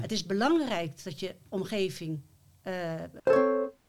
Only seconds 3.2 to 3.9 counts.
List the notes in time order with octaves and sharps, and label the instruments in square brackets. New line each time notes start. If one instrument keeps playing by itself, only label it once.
[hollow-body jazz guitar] C5
A4
C#5
C4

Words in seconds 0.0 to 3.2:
Het is belangrijk dat je omgeving, uh,